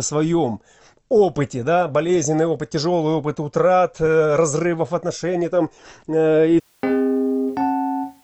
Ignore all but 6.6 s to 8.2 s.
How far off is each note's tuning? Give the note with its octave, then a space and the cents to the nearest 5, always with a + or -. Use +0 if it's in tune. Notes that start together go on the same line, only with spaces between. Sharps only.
C4 +0 G#4 -40 D#5 +0
C#4 -40 F#5 +0 A5 +0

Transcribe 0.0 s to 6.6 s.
своем опыте, да, болезненный опыт, тяжелый опыт утрат, э, разрывов отношений там и